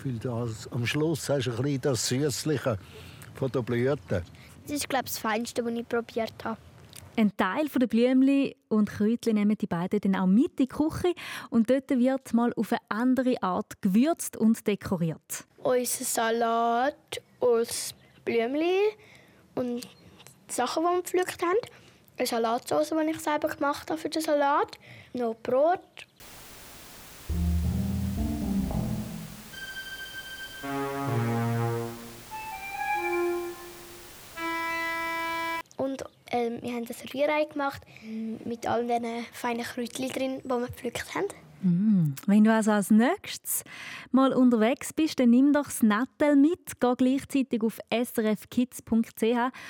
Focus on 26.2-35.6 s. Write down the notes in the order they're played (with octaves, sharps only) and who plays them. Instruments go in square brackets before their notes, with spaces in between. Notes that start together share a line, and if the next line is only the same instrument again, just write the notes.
[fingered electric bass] D#2 F3
F2 B2 G3
C2 A3 A#3 D4
G3 G#3 C4
F1 C#2 E3
B2 E3 G#3 A3
[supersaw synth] G6
C#3
A#2
[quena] A5
G5
[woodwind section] G#5
F4
[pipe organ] E4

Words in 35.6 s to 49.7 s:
und ähm, wir haben ein Rührei gemacht mit all diesen feinen Kräutchen drin, die wir gepflückt haben. Mm. Wenn du also als nächstes mal unterwegs bist, dann nimm doch das Nattel mit, geh gleichzeitig auf srfkids.ch